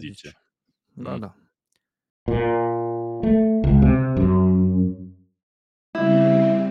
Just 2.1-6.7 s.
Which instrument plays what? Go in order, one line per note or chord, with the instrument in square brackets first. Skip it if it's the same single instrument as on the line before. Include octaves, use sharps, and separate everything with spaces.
[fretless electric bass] A#2
A3
C#2
C3
F#2
[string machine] C#3 G3 C4 [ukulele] E4